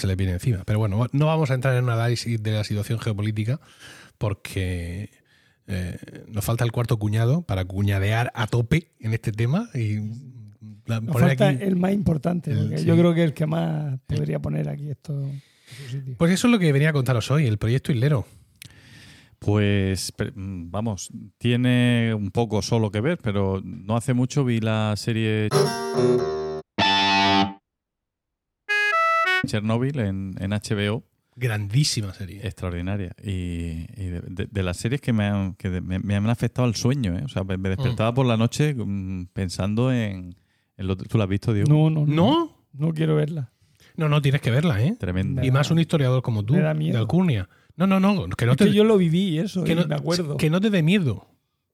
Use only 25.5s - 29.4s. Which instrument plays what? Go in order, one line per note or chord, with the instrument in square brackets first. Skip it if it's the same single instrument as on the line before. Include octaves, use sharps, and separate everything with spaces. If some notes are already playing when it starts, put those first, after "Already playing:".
[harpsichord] D3 D#3 G3 B3 G4 G#4
A#3 G4
D#2 B2
D#2
[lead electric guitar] G2 A5
[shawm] G#4
E5
F#4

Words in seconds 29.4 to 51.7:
Chernobyl en, en HBO Grandísima serie. Extraordinaria. Y, de, las series que, me han, que me, han afectado al sueño. ¿eh? O sea, me, despertaba mm. por la noche mm, pensando en, lo, ¿Tú la has visto, Diego? No, no, no. No quiero verla. No, no, tienes que verla, ¿eh? Tremenda. Y más un historiador como tú, de Alcurnia. No, no, no. Que no te, yo lo viví, eso, que no, me acuerdo. Que no te dé miedo.